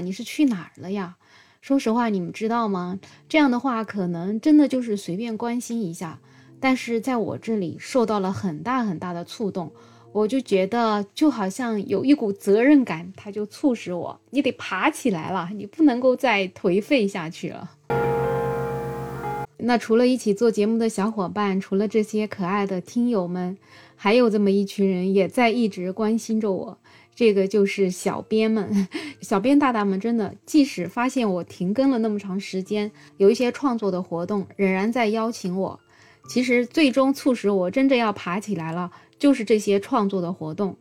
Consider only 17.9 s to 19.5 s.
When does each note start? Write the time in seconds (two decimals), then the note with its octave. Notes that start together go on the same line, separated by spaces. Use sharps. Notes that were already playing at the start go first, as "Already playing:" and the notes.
Already playing: C#2 C3 F#3 A#3 G#4 A#4
18.04 A#4
18.24 C5
19.15 A#4
19.23 G#4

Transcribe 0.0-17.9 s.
你是去哪儿了呀？说实话，你们知道吗？这样的话可能真的就是随便关心一下，但是在我这里受到了很大很大的触动，我就觉得就好像有一股责任感，它就促使我，你得爬起来了，你不能够再颓废下去了。